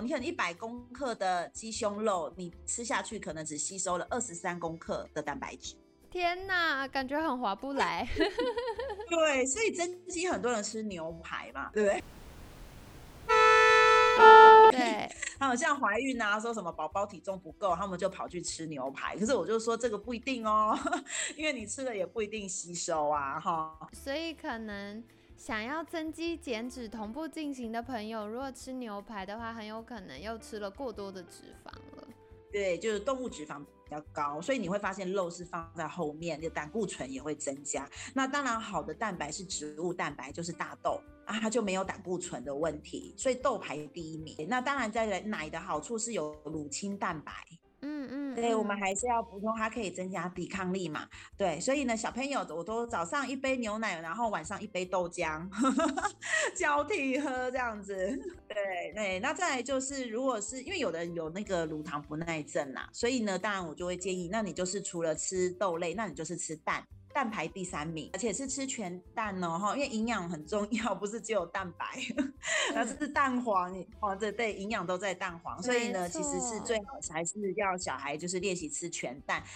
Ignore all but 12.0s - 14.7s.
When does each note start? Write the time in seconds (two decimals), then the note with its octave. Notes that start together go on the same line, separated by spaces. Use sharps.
13.29 A4 B4
14.19 A4 A#4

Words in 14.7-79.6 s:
对。还有像怀孕啊，说什么宝宝体重不够，他们就跑去吃牛排。可是我就说这个不一定哦，因为你吃了也不一定吸收啊，哈。所以可能。想要增肌减脂同步进行的朋友，如果吃牛排的话，很有可能又吃了过多的脂肪了。对，就是动物脂肪比较高，所以你会发现肉是放在后面，就胆固醇也会增加。那当然，好的蛋白是植物蛋白，就是大豆啊，它就没有胆固醇的问题，所以豆排第一名。那当然，在奶的好处是有乳清蛋白。嗯嗯，对，我们还是要补充，它可以增加抵抗力嘛。对，所以呢，小朋友我都早上一杯牛奶，然后晚上一杯豆浆，交替喝这样子。对对，那再来就是，如果是因为有的人有那个乳糖不耐症啦，所以呢，当然我就会建议，那你就是除了吃豆类，那你就是吃蛋。蛋排第三名，而且是吃全蛋哦，哈，因为营养很重要， 不是只有蛋白，而是蛋黄，哦，对对，营养都在蛋黄，所以呢，其实是最好还是要小孩就是练习吃全蛋。